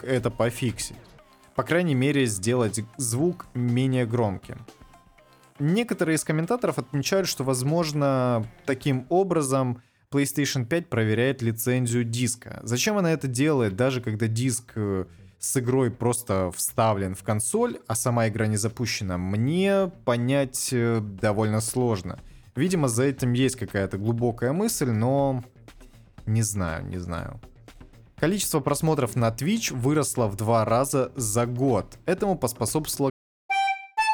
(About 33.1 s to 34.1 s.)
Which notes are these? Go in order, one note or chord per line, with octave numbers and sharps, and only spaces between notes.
G5
A5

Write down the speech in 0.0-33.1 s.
это пофиксить по крайней мере, сделать звук менее громким. Некоторые из комментаторов отмечают, что, возможно, таким образом PlayStation 5 проверяет лицензию диска. Зачем она это делает, даже когда диск э, с игрой просто вставлен в консоль, а сама игра не запущена, мне понять э, довольно сложно. Видимо, за этим есть какая-то глубокая мысль, но не знаю, не знаю. Количество просмотров на Twitch выросло в два раза за год. Этому поспособствовала